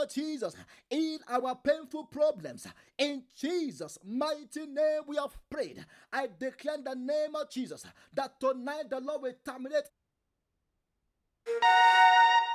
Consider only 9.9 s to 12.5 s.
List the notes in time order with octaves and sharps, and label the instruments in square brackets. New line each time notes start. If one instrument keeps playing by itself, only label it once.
[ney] A#4
[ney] F#5 [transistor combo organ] A#5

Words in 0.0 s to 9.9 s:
of Jesus, in our painful problems, in Jesus' mighty name, we have prayed. I declare in the name of Jesus that tonight the Lord will terminate